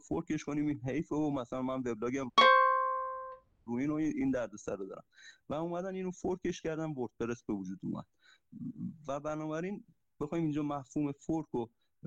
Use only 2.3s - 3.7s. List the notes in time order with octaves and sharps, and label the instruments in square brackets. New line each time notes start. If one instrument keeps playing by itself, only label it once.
[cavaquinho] C5 C#6